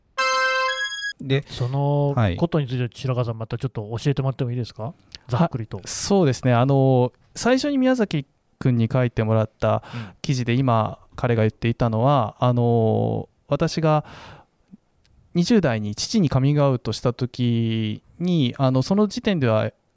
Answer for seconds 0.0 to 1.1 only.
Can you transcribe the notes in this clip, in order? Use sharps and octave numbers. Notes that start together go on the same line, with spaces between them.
C5 C6 E6 G6
G#6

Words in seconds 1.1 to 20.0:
で、そのはいことについて白川さん、またちょっと教えてもらってもいいですか、ざっくりと。そうですねあの最初に宮崎君に書いてもらった記事で今彼が言っていたのはあの私が 20代に父にカミングアウトした時にあのその時点では